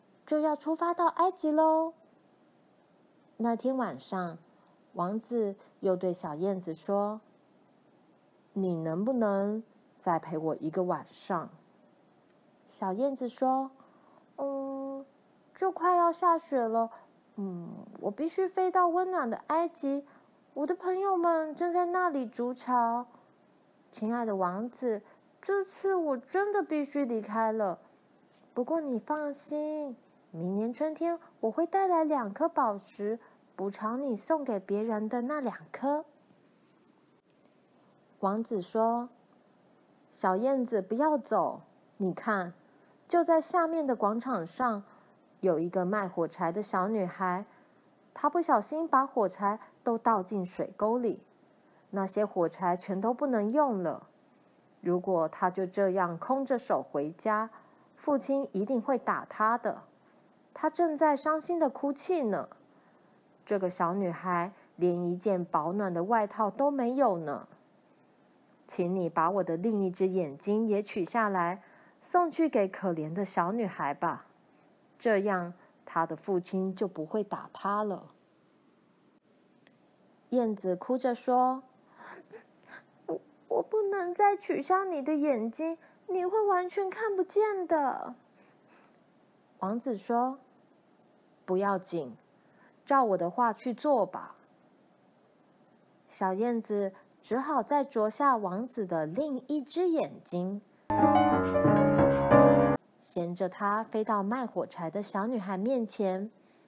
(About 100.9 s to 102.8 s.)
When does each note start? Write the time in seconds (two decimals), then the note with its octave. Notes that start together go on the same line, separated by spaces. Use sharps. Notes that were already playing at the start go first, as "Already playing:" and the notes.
Already playing: G#2 A5
100.98 G#3 D4 G#5
101.15 F#5
101.32 F#2
101.54 D5
101.64 D3 G#3
101.76 C#5
101.98 C#2 C#5
102.31 C#3 G#3 B3 D4 D5